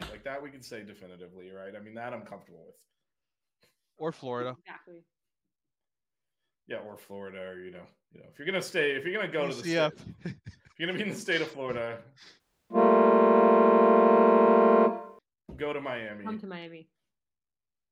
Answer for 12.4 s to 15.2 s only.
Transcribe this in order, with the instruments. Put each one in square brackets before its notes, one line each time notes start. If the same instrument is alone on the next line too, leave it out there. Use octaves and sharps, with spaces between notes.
[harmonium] G3 A3 A#3 F4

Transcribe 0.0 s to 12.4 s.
Like that, we can say definitively, right? I mean, that I'm comfortable with. or Florida. Exactly. Yeah, or Florida, or you know, you know, if you're gonna stay, if you're gonna go to the state, if you're gonna be in the state of Florida,